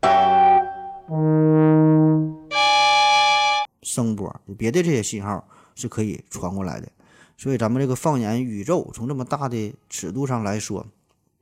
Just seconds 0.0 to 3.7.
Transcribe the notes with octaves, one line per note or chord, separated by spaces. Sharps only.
F#2 F#3 F#4 G4 E5 G5
D#3
D5 G#5